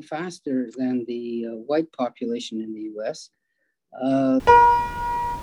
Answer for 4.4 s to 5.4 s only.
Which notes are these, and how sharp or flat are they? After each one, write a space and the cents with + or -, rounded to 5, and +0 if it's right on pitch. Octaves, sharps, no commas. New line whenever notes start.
A#4 +40